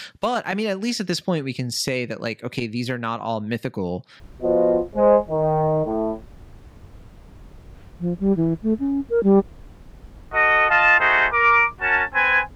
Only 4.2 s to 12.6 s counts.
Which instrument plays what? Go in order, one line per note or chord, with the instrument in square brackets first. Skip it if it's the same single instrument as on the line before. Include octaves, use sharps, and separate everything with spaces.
[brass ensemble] F3 B3 F4 F#4 C5 D#5
G#3 C5
D#3
A2
[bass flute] F3
G3
E3
A3
C#4
A#4
G3
[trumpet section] F#4 A4 D#5
F4 D#5 F5 A5
A3 D#4 F#4 G#4 C5
A#4 D6
C#4 F#4 A#4 A5
C4 B4 G#5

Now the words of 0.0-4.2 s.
But I mean, at least at this point, we can say that like okay, these are not all mythical